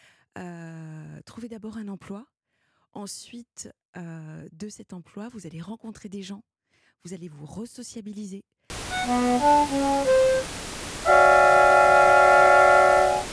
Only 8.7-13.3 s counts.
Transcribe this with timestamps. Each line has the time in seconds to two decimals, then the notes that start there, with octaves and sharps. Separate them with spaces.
8.90 F#5
9.05 B3
9.39 D4
9.69 C#4
10.06 C5
11.06 F#4 C#5 D5 E5 F5 G#5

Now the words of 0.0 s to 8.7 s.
Euh, trouvez d'abord un emploi. Ensuite, euh, de cet emploi, vous allez rencontrer des gens. Vous allez vous resociabiliser.